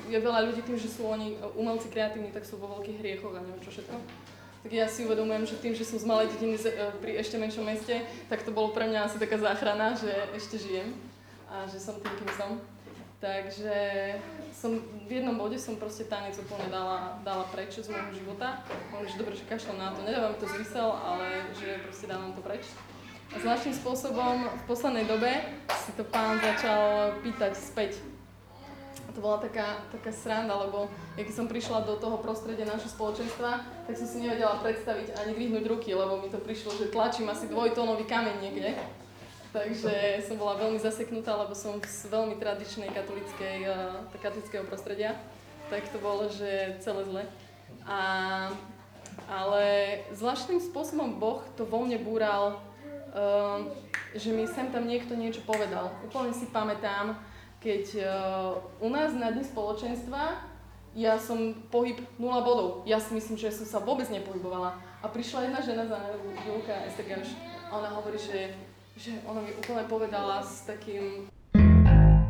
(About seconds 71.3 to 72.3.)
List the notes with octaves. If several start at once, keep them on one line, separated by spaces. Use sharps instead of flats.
E2 G#3
G#1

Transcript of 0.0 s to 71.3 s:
je veľa ľudí tým, že sú oni umelci kreatívni, tak sú vo veľkých hriechoch a neviem čo všetko. Tak ja si uvedomujem, že tým, že som z malej dediny e, pri ešte menšom meste, tak to bolo pre mňa asi taká záchrana, že ešte žijem a že som tým, kým som. Takže som, v jednom bode som proste tanec úplne dala, dala preč z môjho života. Hovorím, že dobre, že kašľam na to, nedávam to zmysel, ale že proste dávam to preč. A zvláštnym spôsobom v poslednej dobe si to pán začal pýtať späť. A to bola taká, taká sranda, lebo keď som prišla do toho prostredia našho spoločenstva, tak som si nevedela predstaviť ani dvihnúť ruky, lebo mi to prišlo, že tlačím asi dvojtónový kameň niekde. Takže som bola veľmi zaseknutá, lebo som z veľmi tradičnej katolickej, uh, katolického prostredia. Tak to bolo, že celé zle. A, ale zvláštnym spôsobom Boh to vo mne búral Ehm, že mi sem tam niekto niečo povedal. Úplne si pamätám, keď uh, u nás na dni spoločenstva ja som pohyb 0 bodov. Ja si myslím, že som sa vôbec nepohybovala. A prišla jedna žena za Julka Estegáš, a ona hovorí, že, že ona mi úplne povedala s takým,